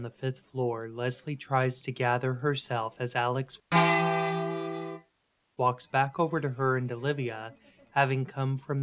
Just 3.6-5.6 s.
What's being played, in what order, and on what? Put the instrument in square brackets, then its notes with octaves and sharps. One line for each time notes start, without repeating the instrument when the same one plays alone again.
[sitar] E3 G4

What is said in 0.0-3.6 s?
the fifth floor, Leslie tries to gather herself as Alex